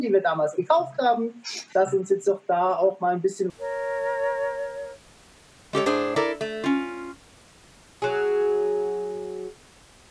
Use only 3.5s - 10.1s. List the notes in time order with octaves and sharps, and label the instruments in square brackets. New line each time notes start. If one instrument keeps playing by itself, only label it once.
[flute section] A#4 C#5
[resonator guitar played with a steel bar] G#3 G4 A4 C#5
A2 D4 G#4 C5
E4 A4 A#4 D5
A3
C#4 F4
[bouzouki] F#3 G#4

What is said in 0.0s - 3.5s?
die wir damals gekauft haben, lass uns jetzt doch da auch mal ein bisschen